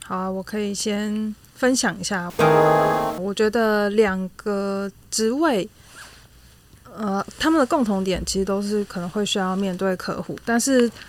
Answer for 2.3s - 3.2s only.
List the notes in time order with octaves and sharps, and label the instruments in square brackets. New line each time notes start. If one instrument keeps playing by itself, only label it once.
[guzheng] D#3 D#4 [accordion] E3 G#4 [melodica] A3 C4 [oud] A#3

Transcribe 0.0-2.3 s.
好啊，我可以先分享一下。